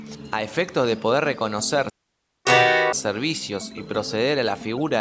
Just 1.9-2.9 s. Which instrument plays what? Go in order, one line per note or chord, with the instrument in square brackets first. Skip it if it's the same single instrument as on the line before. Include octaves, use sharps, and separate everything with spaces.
[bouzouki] D#3 B3 G4 [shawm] F#4